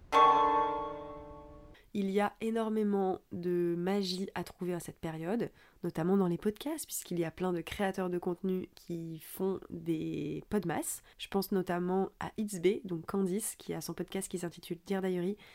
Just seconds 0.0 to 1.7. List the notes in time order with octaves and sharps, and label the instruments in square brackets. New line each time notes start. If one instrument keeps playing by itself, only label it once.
[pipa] D3 D#3 A5 C#6